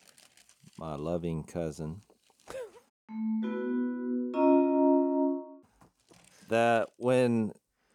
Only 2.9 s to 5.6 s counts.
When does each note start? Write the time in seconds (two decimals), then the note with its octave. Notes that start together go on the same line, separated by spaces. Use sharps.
3.09 A3
3.42 B3 E4 F#4 B4
4.34 C#4 E4 F4 D#5 A#5